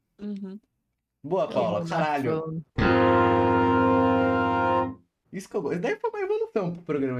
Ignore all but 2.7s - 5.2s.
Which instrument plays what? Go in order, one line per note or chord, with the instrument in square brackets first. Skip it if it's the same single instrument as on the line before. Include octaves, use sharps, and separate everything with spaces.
[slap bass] F2 G#2 [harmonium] C4 F4 A#4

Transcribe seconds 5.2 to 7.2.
Isso que eu. Isso daí foi uma evolução pro programa.